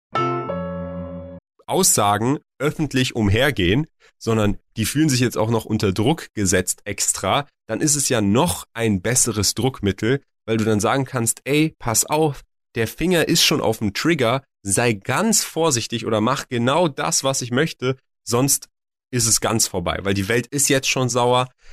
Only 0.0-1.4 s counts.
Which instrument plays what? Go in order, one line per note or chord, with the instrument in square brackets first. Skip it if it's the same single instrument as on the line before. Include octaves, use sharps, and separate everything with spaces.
[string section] C3 [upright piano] F4 F7 [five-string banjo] A4 [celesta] E6
[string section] F2 [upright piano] C#5